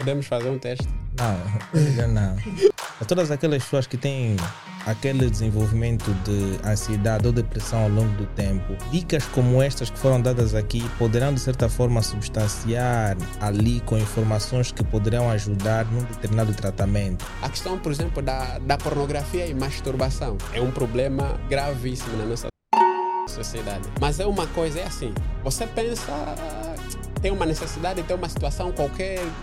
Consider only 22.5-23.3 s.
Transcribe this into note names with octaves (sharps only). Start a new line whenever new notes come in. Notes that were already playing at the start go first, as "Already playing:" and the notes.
F#4 A5 A#5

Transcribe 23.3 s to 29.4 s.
sociedade. Mas é uma coisa, é assim, você pensa, tem uma necessidade, tem uma situação qualquer